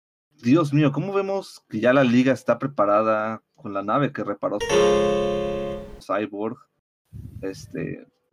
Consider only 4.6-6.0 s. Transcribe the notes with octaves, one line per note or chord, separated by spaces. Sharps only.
A#4
C#3 F3 G#3 A4